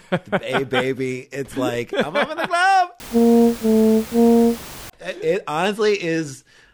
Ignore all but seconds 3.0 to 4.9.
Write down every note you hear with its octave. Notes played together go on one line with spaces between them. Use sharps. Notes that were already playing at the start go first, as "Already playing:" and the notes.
A#3
A3
A#3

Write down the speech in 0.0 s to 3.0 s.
hey, baby, it's like I'm up in the club.